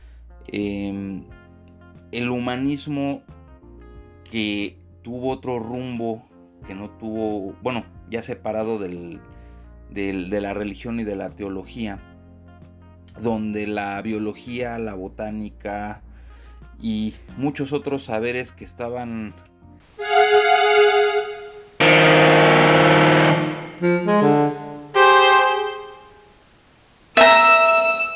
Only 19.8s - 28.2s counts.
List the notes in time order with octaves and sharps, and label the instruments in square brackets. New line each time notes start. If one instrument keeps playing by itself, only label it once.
[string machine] G#4 F5 F#5
[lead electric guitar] D#3 F3
[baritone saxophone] F3
G#3
D3
[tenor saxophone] G4 [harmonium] G#4 [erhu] C5
[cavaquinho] E5 A#5 [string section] E6